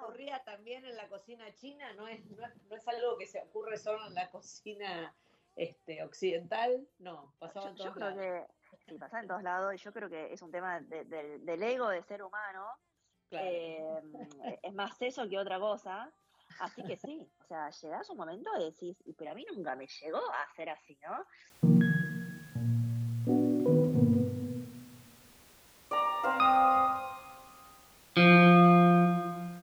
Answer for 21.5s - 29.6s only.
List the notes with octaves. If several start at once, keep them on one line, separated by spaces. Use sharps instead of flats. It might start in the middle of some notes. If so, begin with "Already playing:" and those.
C3 D#3 F3 A#3
G#6
A#2
B3 D4 F#4
D#3 B3 B4
G#2 B2 A#3 B3
D5 A#5
C4 C5 F5
D#6
F3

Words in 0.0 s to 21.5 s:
ocurría también en la cocina china, no es, no es, no es algo que se ocurre solo en la cocina este, occidental, no, pasaba en Yo, todos lados. que sí, pasa en todos lados y yo creo que es un tema de- de- del ego de ser humano. Claro. Eh, es más eso que otra cosa. Así que sí, o sea, llegás un momento de decís, "Y, pero a mí nunca me llegó a ser así, ¿no?